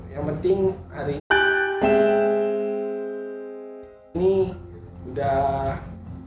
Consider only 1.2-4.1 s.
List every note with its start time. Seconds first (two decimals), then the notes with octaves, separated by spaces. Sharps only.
1.30 G4 G#5 F#6 G6 A6 D7
1.81 G#3 C4 E5 G5 E7